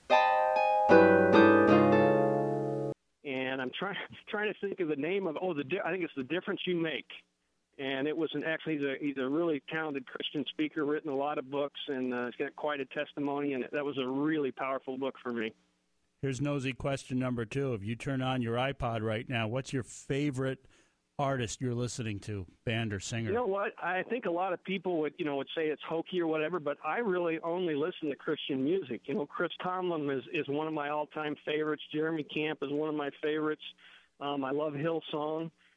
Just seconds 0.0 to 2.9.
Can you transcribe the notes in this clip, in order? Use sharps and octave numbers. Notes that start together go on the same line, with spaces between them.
C5 D#5 G5 A5 B5
G#5
G2 F#3 E4 B4 G6
G#2 D4 E4 A4 D#6 G6
G#2 C#3 D#4 F4
A4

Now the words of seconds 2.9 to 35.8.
and i'm trying trying to think of the name of oh the i think it's the difference you make and it was an actually he's a he's a really talented christian speaker written a lot of books and uh, he's got quite a testimony and that was a really powerful book for me here's nosy question number two if you turn on your ipod right now what's your favorite artist you're listening to, band or singer? You know what? I think a lot of people would, you know, would say it's hokey or whatever, but I really only listen to Christian music. You know, Chris Tomlin is is one of my all-time favorites. Jeremy Camp is one of my favorites. Um, I love Hillsong.